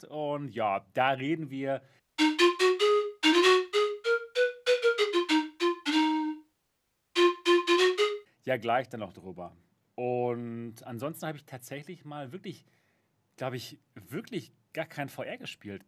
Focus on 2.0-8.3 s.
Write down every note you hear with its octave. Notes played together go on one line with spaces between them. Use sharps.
D#4
F4
F#4
G#4
D#4
F4
F#4
G#4
A#4
B4
B4
A#4
G#4
F4
D#4
F4
D4
D#4
F4
F4
F4
F#4
G#4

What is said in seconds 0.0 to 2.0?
und ja, da reden wir